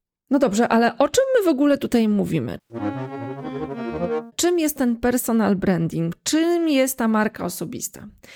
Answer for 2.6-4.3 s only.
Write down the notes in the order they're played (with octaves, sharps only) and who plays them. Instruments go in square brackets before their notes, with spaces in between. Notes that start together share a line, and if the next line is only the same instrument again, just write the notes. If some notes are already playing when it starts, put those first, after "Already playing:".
[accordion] A#2
[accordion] G#2 [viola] C#4
[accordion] C3
[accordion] C#3 [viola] C#4
[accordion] A#2
C3
C#3
[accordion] D#2 D#3 [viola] C4
[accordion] C#3
D#2 D#3
C#3
[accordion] C3 [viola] A#3
[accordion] A#2
D#2 D#3
F2 F3
D#3